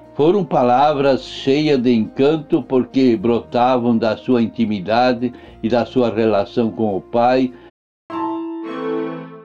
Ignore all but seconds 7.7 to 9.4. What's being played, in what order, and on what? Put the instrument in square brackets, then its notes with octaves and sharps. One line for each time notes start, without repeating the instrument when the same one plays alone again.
[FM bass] E4 [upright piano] A5 A#5 C6
[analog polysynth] E3 C4 C#6 [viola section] A3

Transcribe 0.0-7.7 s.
foram palavras cheias de encanto porque brotavam da sua intimidade e da sua relação com o Pai